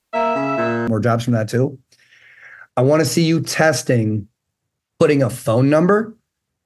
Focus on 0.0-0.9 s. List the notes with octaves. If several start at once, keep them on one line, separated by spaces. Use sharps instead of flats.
A#3 E5
C#3
A#2